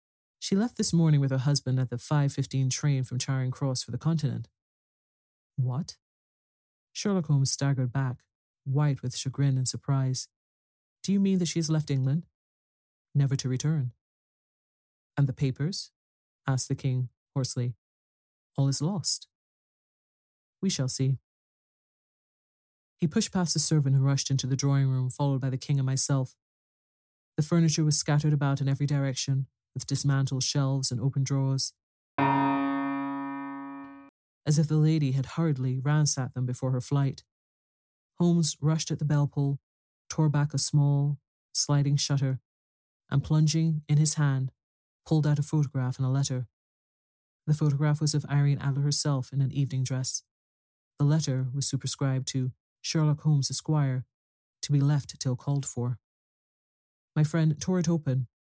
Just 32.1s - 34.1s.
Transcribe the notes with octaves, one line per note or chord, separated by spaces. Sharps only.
C#3 A#5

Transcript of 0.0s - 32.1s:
She left this morning with her husband at the 5.15 train from Charing Cross for the continent. What? Sherlock Holmes staggered back, white with chagrin and surprise. Do you mean that she has left England? Never to return. And the papers? asked the king hoarsely. All is lost. We shall see. He pushed past the servant and rushed into the drawing room, followed by the king and myself. The furniture was scattered about in every direction, with dismantled shelves and open drawers,